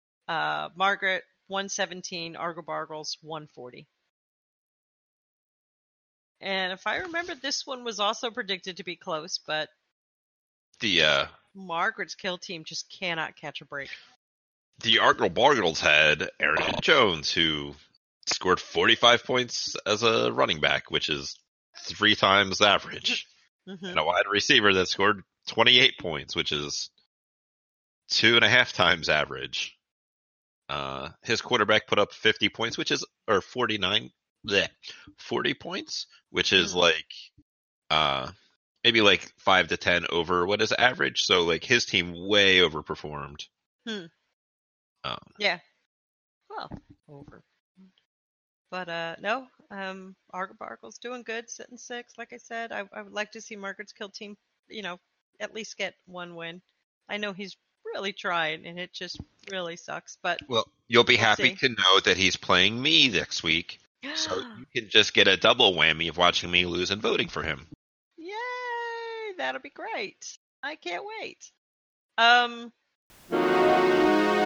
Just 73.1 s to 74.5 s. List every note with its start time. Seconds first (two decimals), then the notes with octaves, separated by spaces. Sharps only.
73.31 F2 D#3 F#3 A#3 D#4 F4 F#4
74.07 G#2 F3 G#3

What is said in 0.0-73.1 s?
Uh, Margaret, 117, Argle Bargles, 140. And if I remember, this one was also predicted to be close, but the uh, Margaret's kill team just cannot catch a break. the Argle Bargles had Aaron Jones, who scored 45 points as a running back, which is three times average, hmm and a wide receiver that scored 28 points, which is two and a half times average. Uh, his quarterback put up 50 points, which is, or 49, bleh, 40 points, which is Hmm. like, uh, maybe like five to 10 over what is average. So like his team way overperformed. Hmm. Um, Yeah. Well, over. But uh no, um Argle Bargle's doing good, sitting six. Like I said, I, I would like to see Margaret's kill team, you know, at least get one win. I know he's really trying and it just really sucks. But Well, you'll be We'll happy see. to know that he's playing me next week, so you can just get a double whammy of watching me lose and voting for him. Yay! That'll be great. I can't wait. Um,